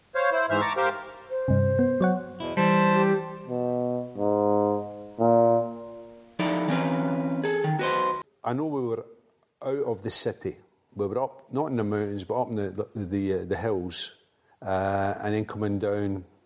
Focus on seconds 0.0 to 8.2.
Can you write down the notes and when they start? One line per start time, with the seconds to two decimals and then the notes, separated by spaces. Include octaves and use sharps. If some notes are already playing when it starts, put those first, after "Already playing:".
0.15 C5 C#5 F5
0.32 E4 C5
0.50 G#2 E3 C5 E5 F6
0.61 A5 A#5 C#6 D6
0.77 G4 A#4 C5 F5 G5
1.30 C5
1.48 G2 C3
1.79 B3
2.01 F#3 C#5 F#5
2.40 E2 B2 E4
2.57 E3 G3 C5 A5
2.93 G4
3.48 B2
4.18 G#2
5.20 A#2
6.39 F3 D#4 E4 A4 D5
6.68 E3 C4 C#4 B4
7.44 G#4 A4
7.64 D#3
7.79 F#4 B4 C5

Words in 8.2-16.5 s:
I know we were out of the city. We were up, not in the mountains, but up in the the the, uh, the hills, uh, and then coming down.